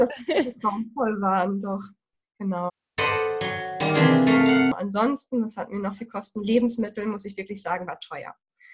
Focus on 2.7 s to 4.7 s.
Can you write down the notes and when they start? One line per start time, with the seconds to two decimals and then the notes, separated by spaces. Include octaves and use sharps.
2.98 A4 B4 C5 D5 D#5 F#5
3.41 F#3
3.80 D#3 G3 A#3
3.95 C3 E3 F3 C4 D4 G#4
4.27 A3 A4 A#4 F5
4.46 F5 F#5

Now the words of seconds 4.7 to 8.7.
Ansonsten, was hatten wir noch für Kosten? Lebensmittel, muss ich wirklich sagen, war teuer.